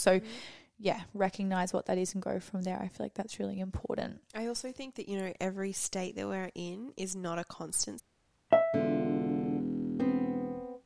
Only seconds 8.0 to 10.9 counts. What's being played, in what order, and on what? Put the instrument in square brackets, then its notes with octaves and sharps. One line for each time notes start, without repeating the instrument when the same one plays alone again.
[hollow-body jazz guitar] E5
[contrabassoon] E1 [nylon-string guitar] D3 F4
[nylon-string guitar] B3 C4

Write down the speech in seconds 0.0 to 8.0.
So, mm-hmm. yeah, recognize what that is and go from there. I feel like that's really important. I also think that, you know, every state that we're in is not a constant